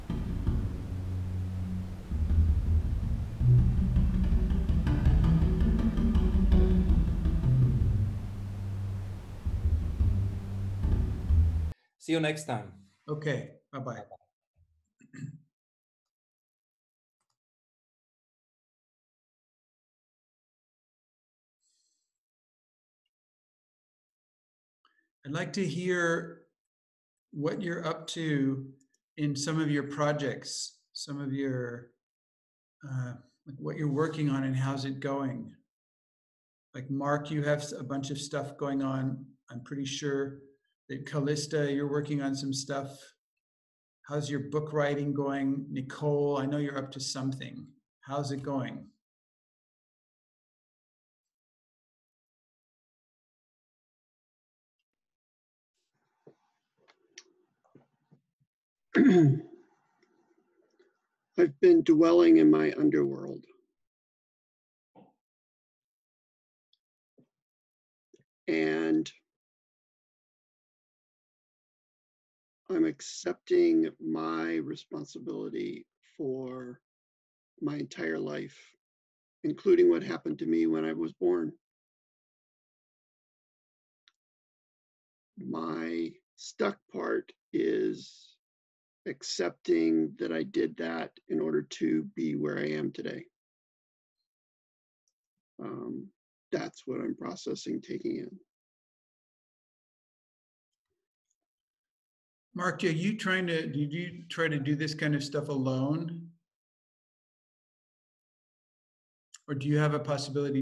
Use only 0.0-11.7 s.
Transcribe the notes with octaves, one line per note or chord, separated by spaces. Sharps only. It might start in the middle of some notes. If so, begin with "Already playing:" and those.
F#2
F#2
F#2
E2
E2
F#2
E2
F#2
A2
B2
F#3
G3
F#3
E3
G3
F#3
G3
E3
D3
D3
E3
F#3
A3
A3
G3
F#3
G3
F#3
E3
E3
F#3
E3
C3
A2
G2
F#2
E2
F#2
G2
G2
F#2
E2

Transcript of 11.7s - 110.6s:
see you next time. Okay, bye-bye. I'd like to hear what you're up to in some of your projects, some of your, uh, like what you're working on and how's it going. Like Mark, you have a bunch of stuff going on. I'm pretty sure that Callista, you're working on some stuff. How's your book writing going? Nicole, I know you're up to something. How's it going? I've been dwelling in my underworld. And I'm accepting my responsibility for my entire life, including what happened to me when I was born. My stuck part is accepting that I did that in order to be where I am today. Um, that's what I'm processing, taking in. Mark, are you trying to, did you try to do this kind of stuff alone? Or do you have a possibility